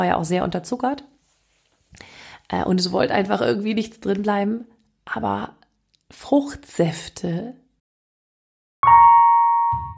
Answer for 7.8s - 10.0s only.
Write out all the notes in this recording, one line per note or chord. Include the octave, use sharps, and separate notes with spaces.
A#5 C#6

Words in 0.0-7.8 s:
ja auch sehr unterzuckert äh, und es wollte einfach irgendwie nichts drin bleiben. Aber Fruchtsäfte